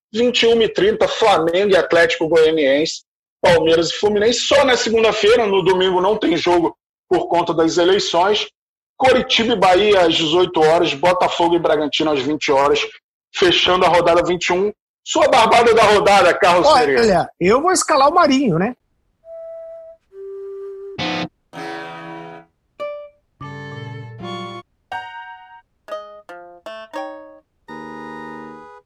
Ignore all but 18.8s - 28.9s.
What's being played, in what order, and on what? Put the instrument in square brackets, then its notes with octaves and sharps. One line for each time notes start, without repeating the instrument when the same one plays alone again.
[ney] E5
G4
[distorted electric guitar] F3 B3 [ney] D#4
[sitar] E2 C#3 E3
[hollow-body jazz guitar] D5
[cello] G2 A4 [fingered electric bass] C#3 [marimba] D6
[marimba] A#2
[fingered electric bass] F#3 [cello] G3 [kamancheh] F4 C#6
[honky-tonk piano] F#5 A#5 G6
[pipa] G#3 D#5
F3
A3
D#4 C#5 G5
[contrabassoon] D#2 [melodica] G#4 B4 [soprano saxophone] A#5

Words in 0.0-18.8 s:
21 e 30, Flamengo e Atlético Goianiense, Palmeiras e Fluminense. Só na segunda-feira, no domingo não tem jogo por conta das eleições. Coritiba e Bahia às 18 horas, Botafogo e Bragantino às 20 horas, fechando a rodada 21. Sua barbada da rodada, Carlos Olha, olha, eu vou escalar o Marinho, né?